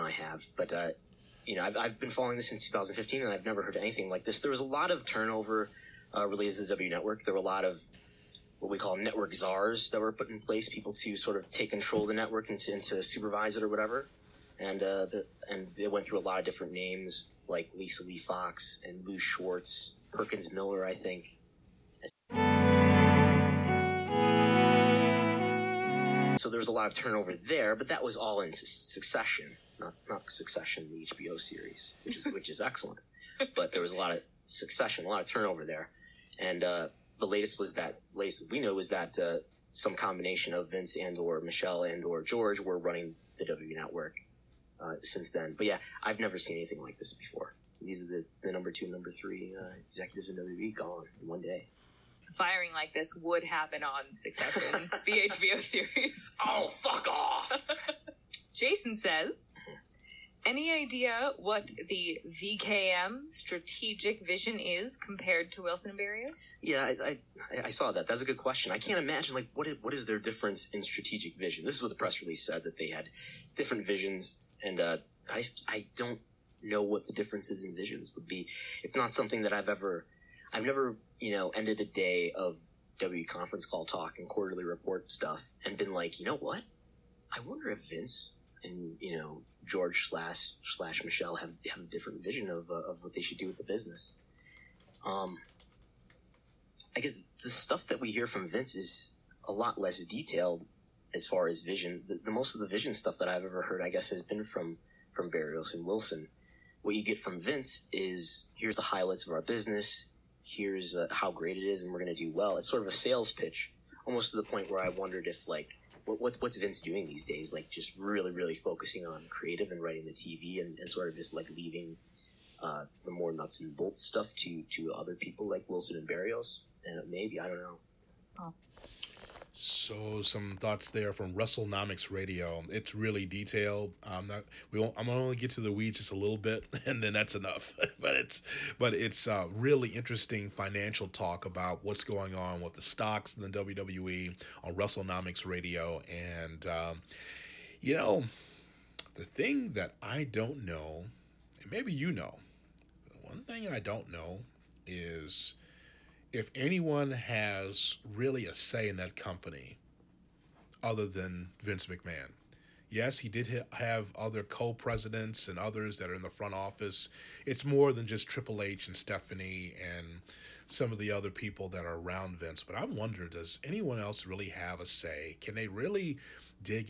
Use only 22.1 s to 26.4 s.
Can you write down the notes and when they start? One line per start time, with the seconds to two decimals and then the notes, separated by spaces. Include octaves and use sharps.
22.33 F#2 D3 G#3 B3 A4
22.64 B4
22.92 A4
23.65 F#4
24.09 A2 E3 B3 G#4
24.53 F#4
24.97 E4
25.40 F#4
25.85 C#3 G#3 B3